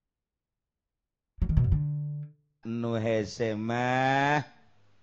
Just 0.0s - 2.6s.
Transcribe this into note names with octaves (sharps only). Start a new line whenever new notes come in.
F#3
D#3
B2
F#2
D3